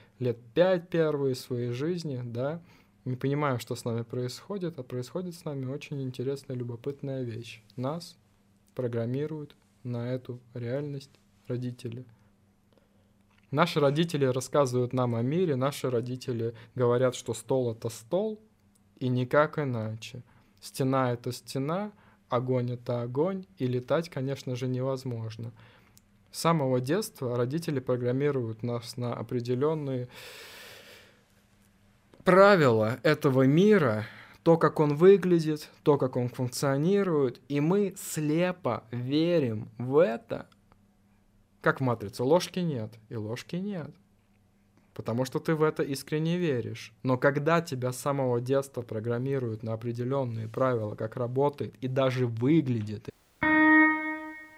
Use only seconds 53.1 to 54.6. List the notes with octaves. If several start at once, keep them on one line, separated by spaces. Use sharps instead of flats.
D#4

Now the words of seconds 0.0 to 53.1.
лет пять первые своей жизни, да, не понимаем, что с нами происходит, а происходит с нами очень интересная, любопытная вещь. Нас программируют на эту реальность родители. Наши родители рассказывают нам о мире, наши родители говорят, что стол это стол, и никак иначе. Стена это стена, огонь это огонь, и летать, конечно же, невозможно. С самого детства родители программируют нас на определенные правила этого мира, то, как он выглядит, то, как он функционирует, и мы слепо верим в это, как в «Матрице». Ложки нет, и ложки нет. Потому что ты в это искренне веришь. Но когда тебя с самого детства программируют на определенные правила, как работает и даже выглядит